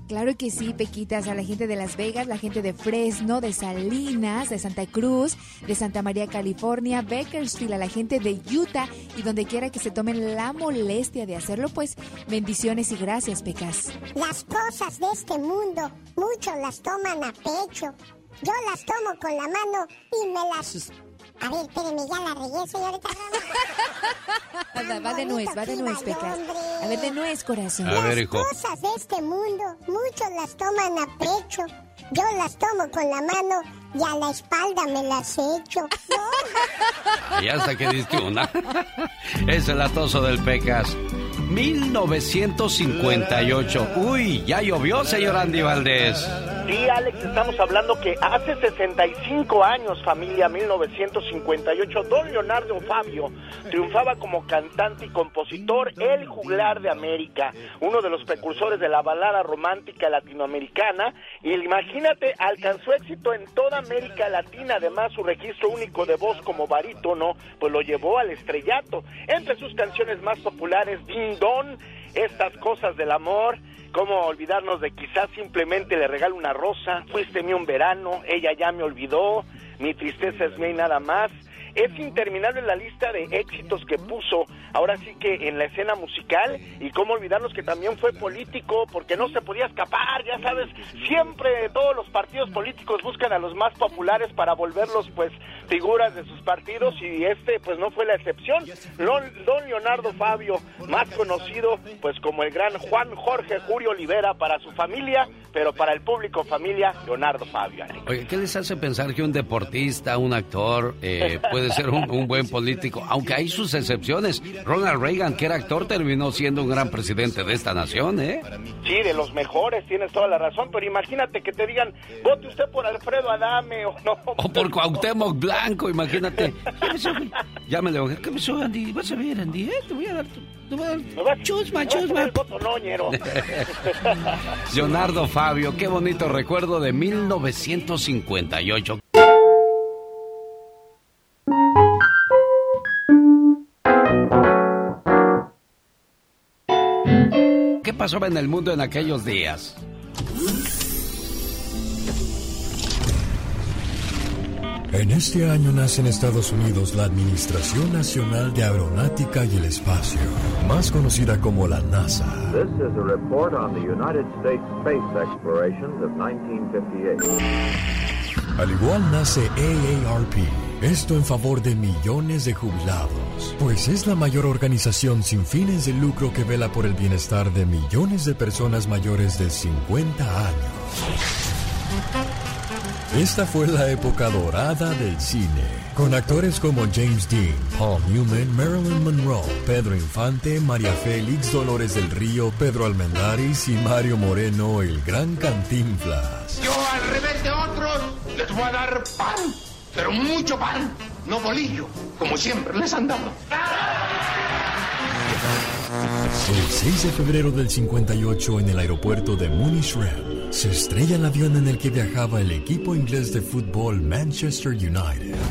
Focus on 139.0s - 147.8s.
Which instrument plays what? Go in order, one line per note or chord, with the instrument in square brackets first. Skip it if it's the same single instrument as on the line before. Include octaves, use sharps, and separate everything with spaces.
[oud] A4 F5
[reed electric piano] C#4 A#5
G2 G#4 G#5 B5
F6 G6
C5 B5
G#6
D4
[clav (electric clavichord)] B3 C4 E4 G#4 F5
B1 D#5
F2 B2
F#3 A3 C#4 B4
E3 F#3 A#3 D4
[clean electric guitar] F#4 A4 F5 F#5 G#5 B5
C#2 G2 C3 G3 A3 B3
D4 C5 C#5 D#5 E5